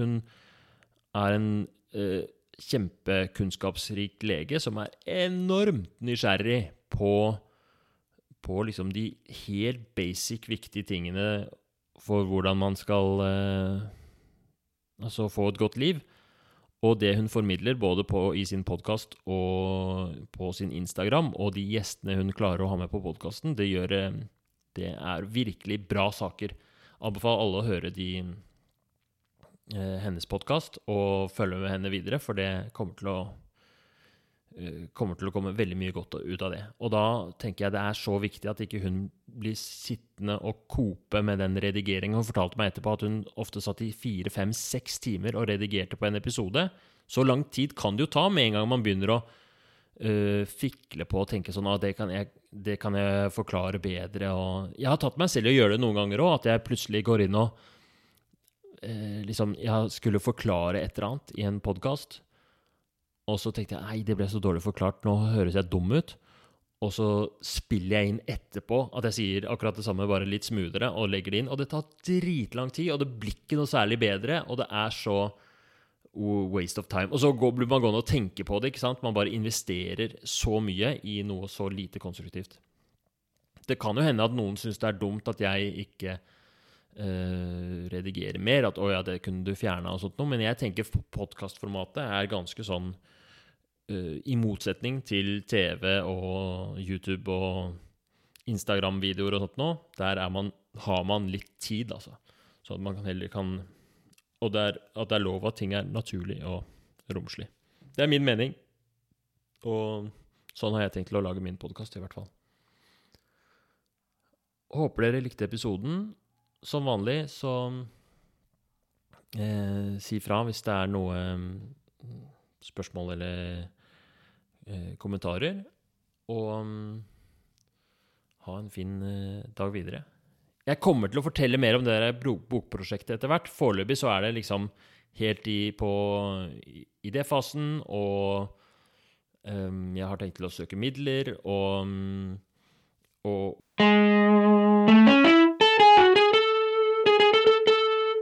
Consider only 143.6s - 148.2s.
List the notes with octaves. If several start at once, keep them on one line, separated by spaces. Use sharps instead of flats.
G#3
A3
C#4
E4
A4
G#4
F#4
G#4
A4
G#4
G#4
A4
A4
A4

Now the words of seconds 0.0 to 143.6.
Hun er en eh, kjempekunnskapsrik lege som er enormt nysgjerrig på, på liksom de helt basic viktige tingene for hvordan man skal eh, altså få et godt liv. Og det hun formidler både på, i sin podkast og på sin Instagram, og de gjestene hun klarer å ha med på podkasten, det, eh, det er virkelig bra saker. Anbefaler alle å høre de, eh, hennes podkast og følge med henne videre, for det kommer til å kommer til å komme veldig mye godt ut av det. Og da tenker jeg det er så viktig at ikke hun blir sittende og kope med den redigeringen. Hun fortalte meg etterpå at hun ofte satt i fire, fem, seks timer og redigerte på en episode. Så lang tid kan det jo ta med en gang man begynner å uh, fikle på og tenke sånn at ah, det, kan jeg, det kan jeg forklare bedre. Og jeg har tatt meg selv i å gjøre det noen ganger òg, at jeg plutselig går inn og uh, liksom Jeg skulle forklare et eller annet i en podkast. Og så tenkte jeg nei, det ble så dårlig forklart, nå høres jeg dum ut. Og så spiller jeg inn etterpå at jeg sier akkurat det samme, bare litt smoothere, og legger det inn. Og det tar dritlang tid, og det blir ikke noe særlig bedre, og det er så waste of time. Og så blir man gående og tenke på det, ikke sant? Man bare investerer så mye i noe så lite konstruktivt. Det kan jo hende at noen syns det er dumt at jeg ikke uh, redigerer mer. At 'å ja, det kunne du fjerna' og sånt noe. Men jeg tenker podkastformatet er ganske sånn eh, I motsetning til TV og YouTube og Instagram-videoer og sånt nå, der er man, har man litt tid, altså. Så at man kan heller kan Og det er, at det er lov at ting er naturlig og romslig. Det er min mening. Og sånn har jeg tenkt til å lage min podkast, i hvert fall. Håper dere likte episoden. Som vanlig så eh, si fra hvis det er noe mm, spørsmål eller eh, kommentarer. Og um, ha en fin eh, dag videre. Jeg kommer til å fortelle mer om det der bokprosjektet etter hvert. Foreløpig så er det liksom helt i, på idéfasen, og um, jeg har tenkt til å søke midler, og, og,